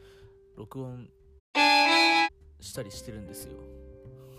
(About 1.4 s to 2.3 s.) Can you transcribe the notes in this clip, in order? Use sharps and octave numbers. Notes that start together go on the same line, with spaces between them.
D4 G#5
E4 G#5